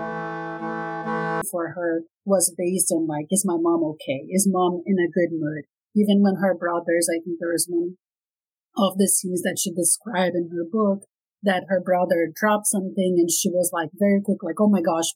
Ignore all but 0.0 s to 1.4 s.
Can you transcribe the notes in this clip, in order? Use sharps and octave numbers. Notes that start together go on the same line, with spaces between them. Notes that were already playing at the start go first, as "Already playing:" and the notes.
Already playing: E3 A3
E3 A3
E3 A3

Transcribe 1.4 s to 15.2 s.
for her was based on like, is my mom okay? Is mom in a good mood? Even when her brothers, I think there was one of the scenes that she described in her book that her brother dropped something and she was like very quick, like, oh my gosh,